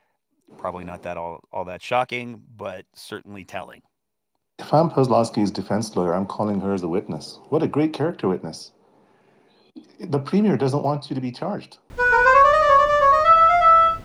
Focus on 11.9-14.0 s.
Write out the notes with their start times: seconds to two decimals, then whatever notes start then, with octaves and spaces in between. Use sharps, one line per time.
11.98 B4
12.12 A#4
12.17 B4
12.25 C5
12.34 C#5
12.44 D5
12.53 D#5
12.61 D5
12.69 C#5
12.78 D5
12.88 D5
13.01 C#5
13.12 D#5
13.24 E5
13.36 E5
13.49 F5
13.60 E5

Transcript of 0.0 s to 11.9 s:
probably not that all all that shocking, but certainly telling. If I'm Pawlowski's defense lawyer, I'm calling her as a witness. What a great character witness. The premier doesn't want you to be charged.